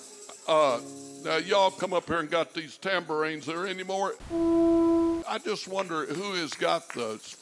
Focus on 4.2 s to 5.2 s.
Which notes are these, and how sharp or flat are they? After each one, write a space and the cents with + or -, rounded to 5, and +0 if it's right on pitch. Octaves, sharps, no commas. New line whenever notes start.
E4 +20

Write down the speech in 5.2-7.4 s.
I just wonder who has got the,